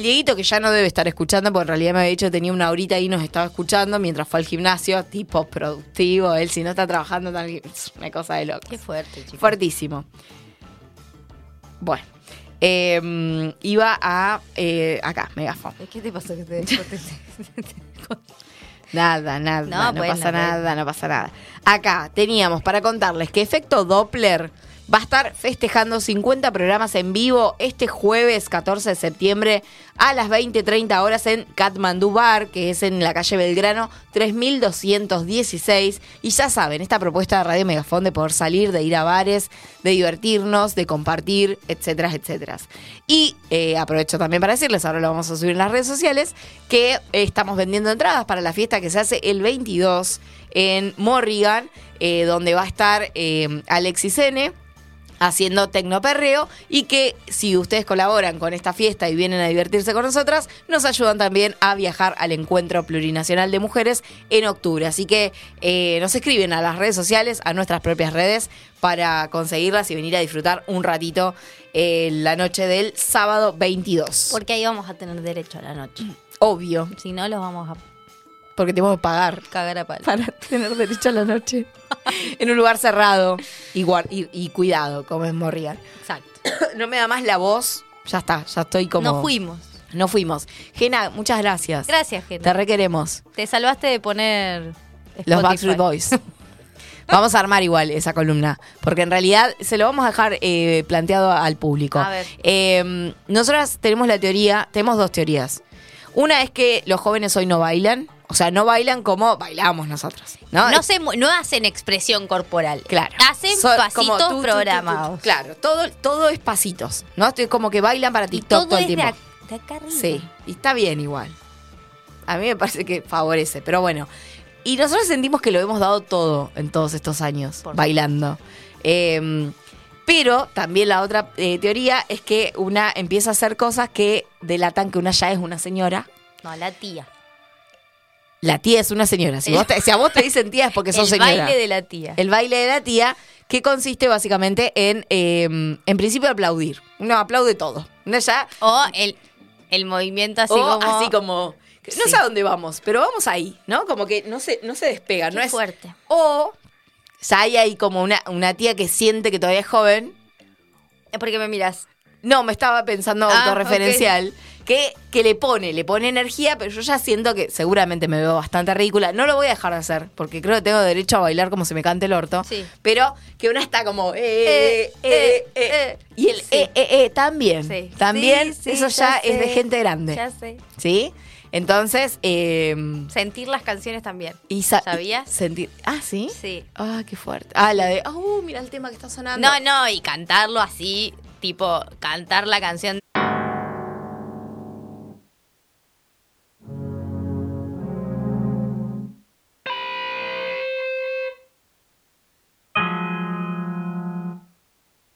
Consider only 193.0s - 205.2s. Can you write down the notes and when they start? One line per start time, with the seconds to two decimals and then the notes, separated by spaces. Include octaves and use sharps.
193.15 G#1 D2 G2 F#4
196.60 F#2 A2 C#3
197.78 D2 C3 F#3 G#3 C4
199.66 C5 B5
202.75 F3 F#3 G#3 D#5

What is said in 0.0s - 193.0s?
Dieguito, que ya no debe estar escuchando, porque en realidad me había dicho que tenía una horita ahí y nos estaba escuchando mientras fue al gimnasio, tipo productivo. Él, si no está trabajando, tal- es una cosa de loco. Qué fuerte, chicos. Fuertísimo. Bueno. Eh, iba a. eh, acá, Megafon. ¿Qué te pasó que te Nada, nada, No, no, bueno, pasa nada, no pasa nada. Acá teníamos para contarles que Efecto Doppler va a estar festejando 50 programas en vivo este jueves 14 de septiembre a las 20.30 horas en Katmandú Bar, que es en la calle Belgrano 3216. Y ya saben, esta propuesta de Radio Megafón de poder salir, de ir a bares, de divertirnos, de compartir, etcétera, etcétera. Y eh, aprovecho también para decirles, ahora lo vamos a subir en las redes sociales, que estamos vendiendo entradas para la fiesta que se hace el 22 en Morrigan, eh, donde va a estar eh, Alexis N haciendo tecnoperreo y que si ustedes colaboran con esta fiesta y vienen a divertirse con nosotras, nos ayudan también a viajar al Encuentro Plurinacional de Mujeres en octubre. Así que eh, nos escriben a las redes sociales, a nuestras propias redes, para conseguirlas y venir a disfrutar un ratito eh, la noche del sábado 22. Porque ahí vamos a tener derecho a la noche. Obvio. Si no, los vamos a Porque tenemos que pagar cagar a palo. para tener derecho a la noche en un lugar cerrado y, y, y cuidado, como es Morrigan. Exacto. no me da más la voz, ya está, ya estoy como... No fuimos. No fuimos. Gena, muchas gracias. Gracias, gente. Te requeremos. Te salvaste de poner Los. Backstreet Boys. Vamos a armar igual esa columna, porque en realidad se lo vamos a dejar eh, planteado al público. A ver. Eh, nosotras tenemos la teoría, tenemos dos teorías. Una es que los jóvenes hoy no bailan, o sea, no bailan como bailamos nosotros. No, No, se mu- no hacen expresión corporal. Claro. Hacen pasitos como tú, tú, tú, tú, programados. Claro, todo, todo es pasitos, ¿no? Como que bailan para TikTok todo, Todo el tiempo. de acá arriba. Sí, y está bien igual. A mí me parece que favorece, pero bueno. Y nosotros sentimos que lo hemos dado todo en todos estos años, bailando. Eh, pero también la otra eh, teoría es que una empieza a hacer cosas que delatan que una ya es una señora. No, la tía. La tía es una señora. Si, vos te- si a vos te dicen tía es porque sos El señora. baile de la tía. El baile de la tía, que consiste básicamente en, eh, en principio, aplaudir. Uno aplaude todo. Uno ya O el, el movimiento así o como... así como no Sí. sé a dónde vamos, pero vamos ahí, ¿no? Como que no se, no se despega, no es fuerte. O ya hay ahí como una, una tía que siente que todavía es joven. ¿Por qué me miras? No, me estaba pensando Ah, autorreferencial. Que, que le pone, le pone energía, pero yo ya siento que seguramente me veo bastante ridícula. No lo voy a dejar de hacer, porque creo que tengo derecho a bailar como se me cante el orto. Sí. Pero que una está como, eh, eh, eh, y el Sí. eh, eh, eh, también. Sí. También, eso ya, es de gente grande. Ya sé. ¿Sí? Entonces, eh, Sentir las canciones también. y sa- ¿Sabías? sentir. Ah, sí. Sí. Ah, qué fuerte. Ah, la de. Oh, mira el tema que está sonando. No, no, y cantarlo así, tipo, cantar la canción